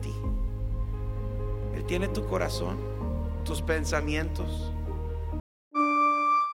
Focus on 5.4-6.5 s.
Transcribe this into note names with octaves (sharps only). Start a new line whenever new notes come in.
D4 D6